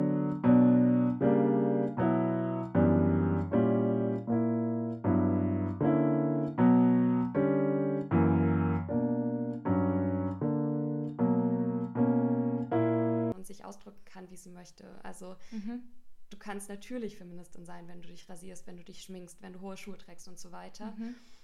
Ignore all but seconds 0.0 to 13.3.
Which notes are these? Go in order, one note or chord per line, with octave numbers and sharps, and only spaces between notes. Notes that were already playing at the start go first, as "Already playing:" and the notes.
Already playing: D3 F#3 B3 D4
B2 F#3 B3 D4
C#3 G3 A#3 D4
B2 F#3 B3 E4
F#2 E3 G3 B3 D4
A#2 G3 C#4 E4
A#2 A#3 E4
G2 F#3 B3 E4
D3 A#3 C#4 E4
B2 F#3 B3
D3 G3 C#4
F#2 E3 A#3
B2 A#3 D4
G2 F#3 C#4
D3 A#3 D4
B2 F#3 A#3
B2 A#3 C#4
A#2 A#3 E4